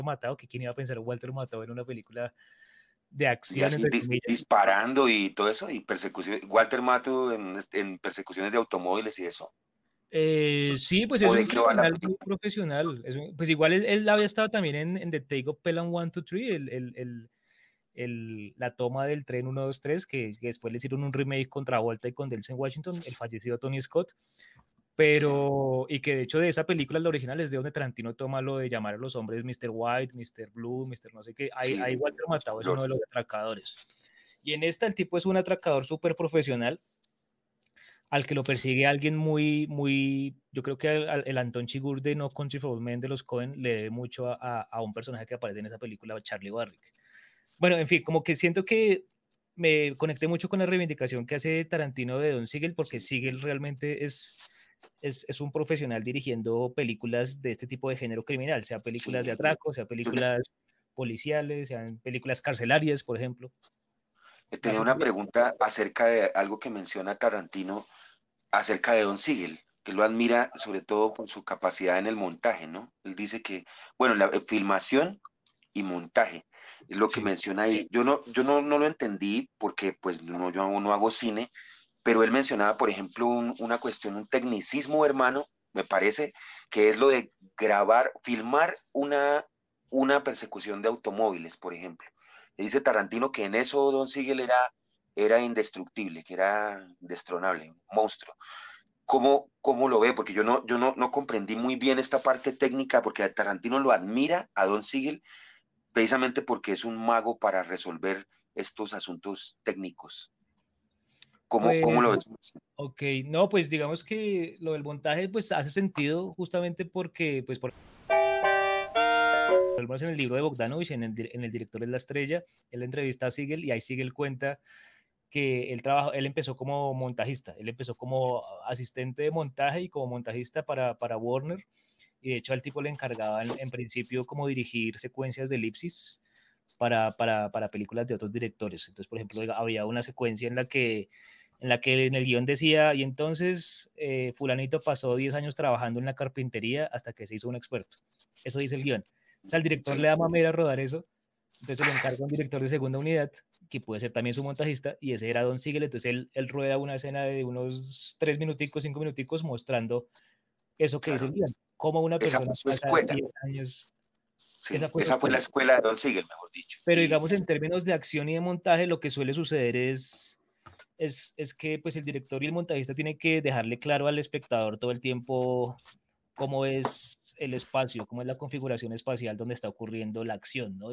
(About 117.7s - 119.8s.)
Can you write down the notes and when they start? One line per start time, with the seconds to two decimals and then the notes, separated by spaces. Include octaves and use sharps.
118.10 G4 E5 G#5
118.43 G4 D5 D#5 G5 C6
118.95 D#4 A#4 F5
119.33 D#5
119.49 F#4 C#5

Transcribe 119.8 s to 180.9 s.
ejemplo en el libro de Bogdanovich, en el, en el director de La Estrella, él entrevista a Siegel y ahí Siegel cuenta que él, trabajo, él empezó como montajista, él empezó como asistente de montaje y como montajista para, para Warner y de hecho al tipo le encargaban en principio como dirigir secuencias de elipsis para, para, para, películas de otros directores. Entonces, por ejemplo, había una secuencia en la que en la que en el guion decía, y entonces eh, fulanito pasó 10 años trabajando en la carpintería hasta que se hizo un experto. Eso dice el guion. O sea, al director le da mamera rodar eso, entonces se le encarga un director de segunda unidad, que puede ser también su montajista, y ese era Don Siegel, entonces él, él rueda una escena de unos 3 minuticos, 5 minuticos, mostrando eso que dice el guion, cómo una persona pasa 10 años esa, fue, la escuela de Don Siegel, mejor dicho. Pero digamos, en términos de acción y de montaje, lo que suele suceder es, es, es, que pues, el director y el montajista tienen que dejarle claro al espectador todo el tiempo cómo es el espacio, cómo es la configuración espacial donde está ocurriendo la acción, ¿no?